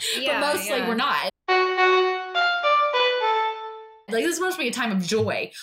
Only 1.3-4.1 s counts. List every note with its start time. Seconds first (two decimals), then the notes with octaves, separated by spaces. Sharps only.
1.49 F#4
1.78 F#4
2.35 F5
2.64 D5
2.93 B4
3.21 A4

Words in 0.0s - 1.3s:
Yeah, but mostly yeah. we're not.